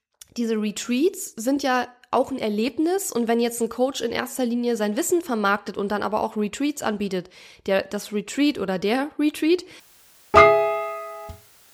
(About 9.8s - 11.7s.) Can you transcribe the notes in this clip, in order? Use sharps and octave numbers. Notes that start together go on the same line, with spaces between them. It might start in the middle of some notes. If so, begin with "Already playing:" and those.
G#4 E5 D#6 C7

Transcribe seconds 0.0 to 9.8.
diese Retreats sind ja auch ein Erlebnis und wenn jetzt ein Coach in erster Linie sein Wissen vermarktet und dann aber auch Retreats anbietet, der das Retreat oder der Retreat